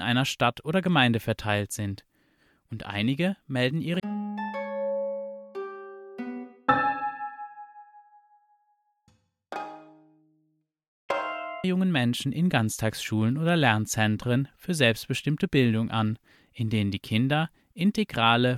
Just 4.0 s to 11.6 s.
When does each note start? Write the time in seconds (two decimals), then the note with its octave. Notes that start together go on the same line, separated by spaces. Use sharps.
4.03 G#3
4.37 A5
4.54 C#5
5.55 G4
6.18 B3
6.68 G#5 E6 A6
9.52 D#3 G#4
11.10 D#3 C5 C#5 E5 F5 C6